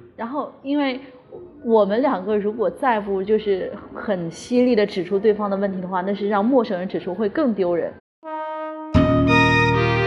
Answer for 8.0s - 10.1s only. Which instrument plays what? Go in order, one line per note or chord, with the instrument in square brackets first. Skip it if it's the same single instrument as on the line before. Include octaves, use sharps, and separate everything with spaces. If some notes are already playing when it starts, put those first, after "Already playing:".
[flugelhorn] D#4
[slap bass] D#1 A#2 C#4 [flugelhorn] D#5
[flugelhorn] A#4 [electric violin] D#6 A#6
[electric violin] F4 G4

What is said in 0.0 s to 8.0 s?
然后因为。我们两个如果再不就是很犀利的指出对方的问题的话，那是让陌生人指出会更丢人。